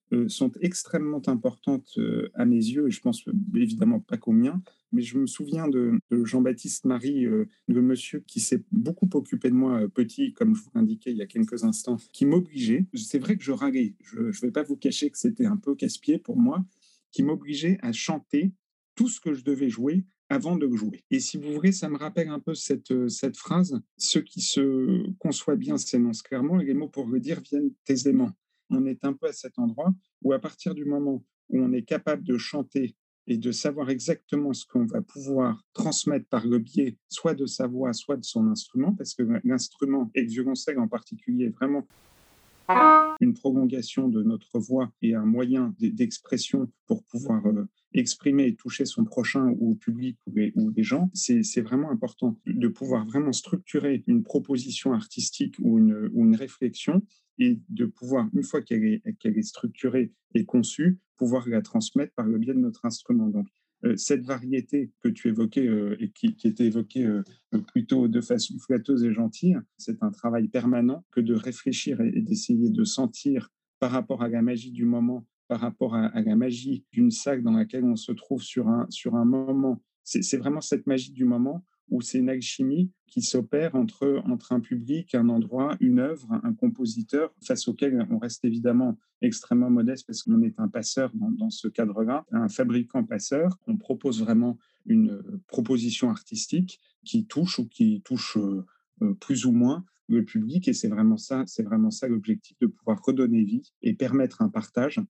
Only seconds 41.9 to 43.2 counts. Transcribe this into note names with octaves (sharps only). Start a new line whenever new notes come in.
F#3
B3
D#4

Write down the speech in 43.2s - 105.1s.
une prolongation de notre voix et un moyen d'expression pour pouvoir euh, exprimer et toucher son prochain ou au public ou les, ou gens, c'est vraiment important de pouvoir vraiment structurer une proposition artistique ou une réflexion et de pouvoir, une fois qu'elle est, structurée et conçue, pouvoir la transmettre par le biais de notre instrument. Donc, euh, cette variété que tu évoquais euh, et qui, était évoquée euh, plutôt de façon flatteuse et gentille, c'est un travail permanent que de réfléchir et, d'essayer de sentir par rapport à la magie du moment, par rapport à, à la magie d'une salle dans laquelle on se trouve sur un, sur un moment. C'est vraiment cette magie du moment où c'est une alchimie qui s'opère entre, un public, un endroit, une œuvre, un compositeur, face auquel on reste évidemment extrêmement modeste parce qu'on est un passeur dans, ce cadre-là, un fabricant passeur. On propose vraiment une proposition artistique qui touche ou qui touche euh, euh, plus ou moins le public et c'est vraiment ça, c'est vraiment ça l'objectif de pouvoir redonner vie et permettre un partage